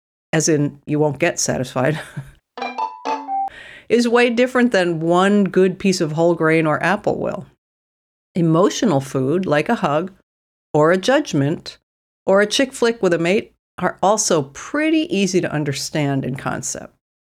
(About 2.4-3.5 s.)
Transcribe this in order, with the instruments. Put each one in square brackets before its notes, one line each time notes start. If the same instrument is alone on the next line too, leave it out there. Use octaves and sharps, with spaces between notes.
[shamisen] B3 G5
[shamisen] A5 [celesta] B5
[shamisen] C#4 G#5 A5
[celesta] G5